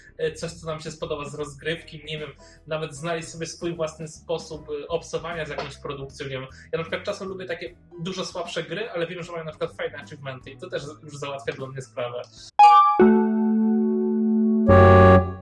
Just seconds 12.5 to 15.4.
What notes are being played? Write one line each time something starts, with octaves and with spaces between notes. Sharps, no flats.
G#5 D6
A3 F#4
F#1 F#2 G4 C#5